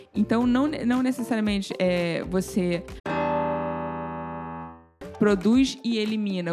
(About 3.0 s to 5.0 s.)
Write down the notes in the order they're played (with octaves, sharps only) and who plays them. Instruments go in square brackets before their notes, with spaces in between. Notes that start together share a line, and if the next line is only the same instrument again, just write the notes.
[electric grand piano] E2 [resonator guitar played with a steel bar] G3 D4